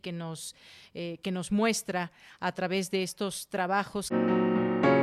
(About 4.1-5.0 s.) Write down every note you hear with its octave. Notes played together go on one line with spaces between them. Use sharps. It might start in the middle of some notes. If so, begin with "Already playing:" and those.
Already playing: A#2 F#3 C4 D#4
F#3
A#2
C#3 C#4 F4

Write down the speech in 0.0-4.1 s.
que nos, eh, que nos muestra a través de estos trabajos